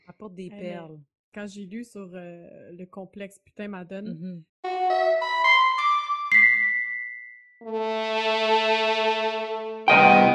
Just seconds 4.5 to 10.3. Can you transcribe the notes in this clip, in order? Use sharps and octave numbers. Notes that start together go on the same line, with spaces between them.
F#4
E5
B5
C6
D6
B6 C7
A3
C2 B3 D#5 G5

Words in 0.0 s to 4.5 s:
Apporte des perles. Quand j'ai lu sur euh, le complexe Putain Madone, Mhm.